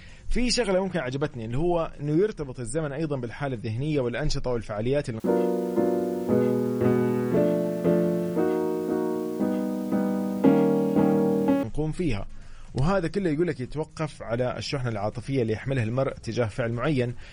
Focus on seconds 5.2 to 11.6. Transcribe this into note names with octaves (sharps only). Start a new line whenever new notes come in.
F#3 B3 D4 F4 A#4
F#3 B3 D4 F4 A#4
B2 G#3 B3
B2 G#3 B3
F3 A3 D4
F3 A3 D4
A#3 D#4 F#4
A#3 D#4 F#4
G3 B3 D#4
G3 B3 D#4
D#3 G3 A#3 C#4
D#3 G3 A#3 C#4
C#4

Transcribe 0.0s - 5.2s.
في شغلة ممكن عجبتني اللي هو إنه يرتبط الزمن أيضا بالحالة الذهنية والأنشطة والفعاليات اللي